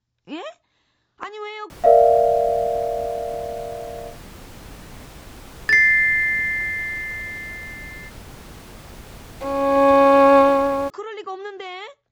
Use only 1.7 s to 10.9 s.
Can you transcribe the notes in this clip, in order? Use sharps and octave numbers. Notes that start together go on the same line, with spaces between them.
A#4 D5 E5 F5
A6 C7
C#4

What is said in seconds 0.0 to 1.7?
예? 아니, 왜요?